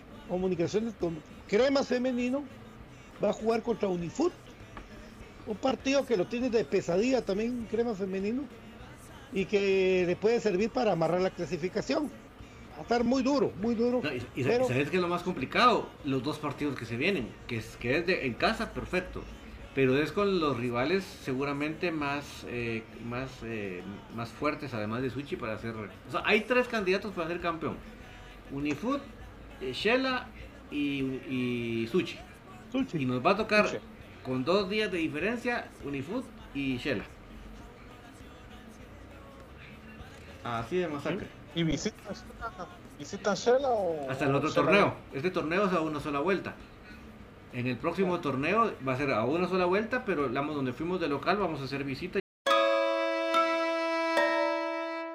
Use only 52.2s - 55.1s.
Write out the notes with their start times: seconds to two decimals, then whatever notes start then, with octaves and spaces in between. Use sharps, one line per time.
52.47 E4 C#5 D#6
53.34 E6 C#7
54.17 D5 A#5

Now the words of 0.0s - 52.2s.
Comunicaciones con Cremas Femenino va a jugar contra Unifoot. Un partido que lo tiene de pesadilla también Cremas Femenino y que le puede servir para amarrar la clasificación. Va a estar muy duro, muy duro. No, y, y pero- sabes que es lo más complicado, los dos partidos que se vienen, que es que es de, en casa, perfecto, pero es con los rivales seguramente más eh, más eh, más fuertes, además de Suchi para hacer. O sea, hay tres candidatos para ser campeón: Unifoot, eh, Shela y, y Suchi. Suchi. Y nos va a tocar Suchi. con dos días de diferencia Unifoot y Shela. Así de masacre. ¿Y visitan, visitan Shela o.? Hasta el otro Shela? torneo. Este torneo es a una sola vuelta. En el próximo torneo va a ser a una sola vuelta, pero digamos, donde fuimos de local vamos a hacer visita